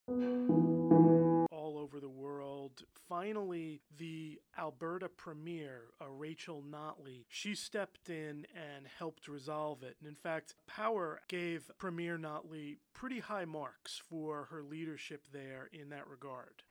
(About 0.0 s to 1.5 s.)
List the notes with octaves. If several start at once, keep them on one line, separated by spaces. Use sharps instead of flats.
B3
E3
E3